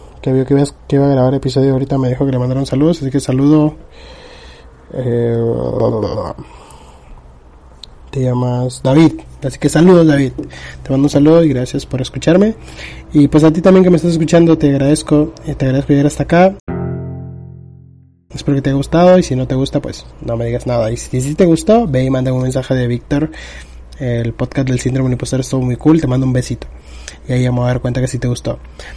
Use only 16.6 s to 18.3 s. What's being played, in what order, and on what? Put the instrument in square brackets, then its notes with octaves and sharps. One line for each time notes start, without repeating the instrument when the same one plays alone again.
[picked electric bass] F2 C3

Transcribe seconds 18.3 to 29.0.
Espero que te haya gustado y si no te gusta, pues no me digas nada. Y si, si te gustó, ve y manda un mensaje de Víctor. El podcast del síndrome impostor estuvo muy cool. Te mando un besito. Y ahí vamos a dar cuenta que sí te gustó.